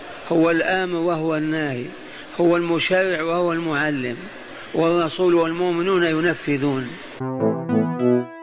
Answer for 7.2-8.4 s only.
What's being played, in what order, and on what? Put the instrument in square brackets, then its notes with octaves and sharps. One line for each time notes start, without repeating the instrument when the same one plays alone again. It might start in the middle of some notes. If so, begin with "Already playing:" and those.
Already playing: [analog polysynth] C3
[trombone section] A2 [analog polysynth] E3
[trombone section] A2 [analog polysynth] B3
[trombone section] B2 [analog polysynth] E4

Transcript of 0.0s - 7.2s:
هو الآمر وهو الناهي. هو المشرع وهو المعلم. والرسول والمؤمنون ينفذون.